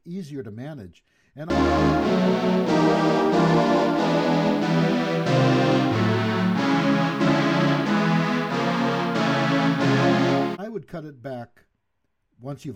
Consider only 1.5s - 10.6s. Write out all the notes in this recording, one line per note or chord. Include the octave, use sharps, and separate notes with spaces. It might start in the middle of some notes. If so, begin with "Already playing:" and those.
Already playing: D#2 D#3 G#3 C#4 F4
B2 F#3 A3
E3 G3 A#3 D#4 G4
E3 G3 A#3 D4 F4
E3 G#3 B3 D4
E3 G3 B3
C3 D#3 G3 C4 F4
A2 F#3 A3
C#3 E3 G#3 C#4
D3 F3 G#3 C#4 E4
E3 G#3 B3
C#3 F3 A#3
C#3 E3 A3 C#4
C3 F3 G#3 C#4 F4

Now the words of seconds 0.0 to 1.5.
easier to manage. And